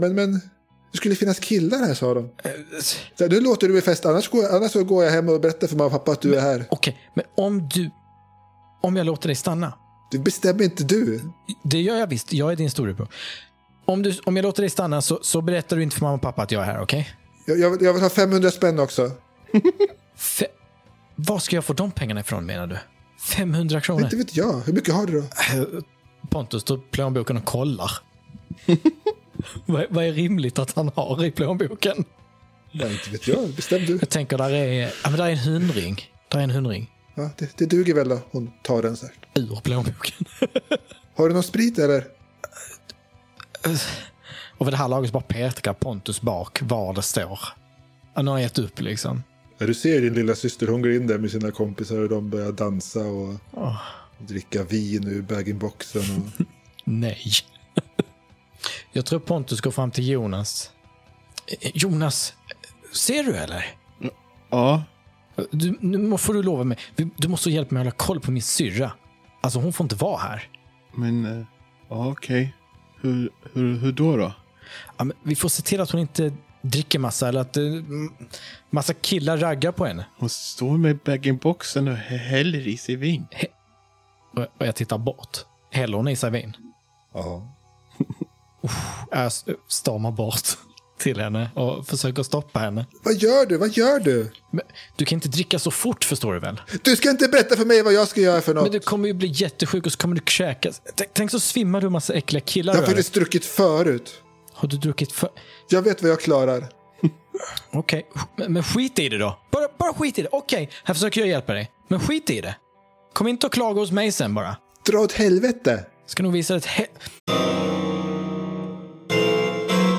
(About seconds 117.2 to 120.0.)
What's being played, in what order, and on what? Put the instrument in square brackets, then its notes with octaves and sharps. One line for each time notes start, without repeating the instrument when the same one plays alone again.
[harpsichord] F#2 D#3 E3 C4 D6 D#6
B1 E3 C5 F5
F#3 A#3 E4 B4 C5 E5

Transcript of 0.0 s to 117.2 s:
Men, men Det skulle finnas killar här, sa de. Så här, nu låter du mig fest, annars går, annars så går jag hem och berättar för mamma och pappa att du är här. Okej, men om du... Om jag låter dig stanna. Det bestämmer inte du. Det gör jag visst. Jag är din storebror. Om, du, om jag låter dig stanna så, så berättar du inte för mamma och pappa att jag är här, okej? Jag, jag, vill- jag vill ha 500 spänn också. Fe- Var ska jag få de pengarna ifrån menar du? 500 kronor? Inte vet jag. Hur mycket har du då? Pontus tar plånboken och kollar. vad, vad är rimligt att han har i plånboken? Nej, inte vet jag. Bestäm du. Jag tänker där är, ja, men där är en hundring. Där är en hundring. Ja, det, det duger väl då. Hon tar den så här. Ur plånboken. Har du någon sprit eller? Och vid det här laget bara pekar Pontus bak var det står. Han har gett upp liksom. Ja, du ser din lilla syster, hon går in där med sina kompisar och de börjar dansa och Åh, dricka vin ur bag-in-boxen. Och... nej. Jag tror Pontus går fram till Jonas. Eh, Jonas, ser du eller? Ja, Du, nu får du lova mig. Du måste hjälpa mig att hålla koll på min syrra. Alltså hon får inte vara här. men... eh, Ja, okej. Hur, hur, hur då då? Ja, men vi får se till att hon inte dricker massa eller att uh, massa killar raggar på henne. Hon står med bag-in-boxen och hä- häller i sig vin. Och, och jag tittar bort. Häller hon i sig vin? Ja. Jag s- stormar bort till henne och försöker stoppa henne. Vad gör du? Vad gör du? Men du kan inte dricka så fort förstår du väl? Du ska inte berätta för mig vad jag ska göra för något. Men du kommer ju bli jättesjuk och så kommer du kräkas. Tänk, tänk så svimmar du en massa äckliga killar. Jag har faktiskt druckit förut. Har du druckit för... Jag vet vad jag klarar. Okej, men, men skit i det då. Bara, bara skit i det. Okej, här försöker jag hjälpa dig. Men skit i det. Kom inte och klaga hos mig sen bara. Dra åt helvete. Ska nog visa ett he-